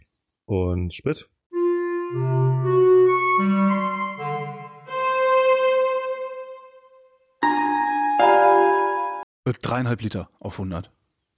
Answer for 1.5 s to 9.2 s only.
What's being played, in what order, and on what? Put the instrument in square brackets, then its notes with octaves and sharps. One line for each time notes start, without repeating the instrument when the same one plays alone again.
[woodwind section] F4
C3
F#4
C#6
G3
C6
D3
[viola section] C5
[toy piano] D4 [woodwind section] G#5 [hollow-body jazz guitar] A#5
[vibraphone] F4 G4 B5 [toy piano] D5 A#5 [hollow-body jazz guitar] F5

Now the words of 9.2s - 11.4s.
Äh, Dreieinhalb Liter auf 100.